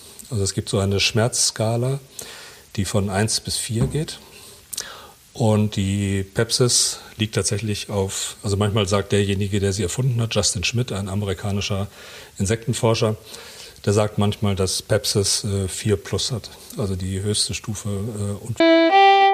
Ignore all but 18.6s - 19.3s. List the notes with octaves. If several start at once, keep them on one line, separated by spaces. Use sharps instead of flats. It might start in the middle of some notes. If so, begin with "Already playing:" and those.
Already playing: E4
G4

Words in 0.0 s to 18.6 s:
Also es gibt so eine Schmerzskala, die von 1 bis 4 geht. Und die Pepsis liegt tatsächlich auf, also manchmal sagt derjenige, der sie erfunden hat, Justin Schmidt, ein amerikanischer Insektenforscher, der sagt manchmal, dass Pepsis äh, 4 plus hat, also die höchste Stufe äh, und